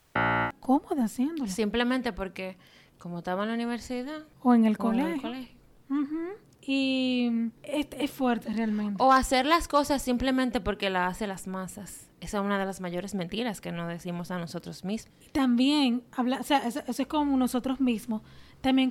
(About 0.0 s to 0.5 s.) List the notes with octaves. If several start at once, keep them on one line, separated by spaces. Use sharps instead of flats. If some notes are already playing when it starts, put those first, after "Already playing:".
A#1